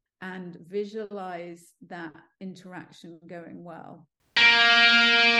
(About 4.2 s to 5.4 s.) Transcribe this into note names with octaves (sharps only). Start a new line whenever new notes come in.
A#3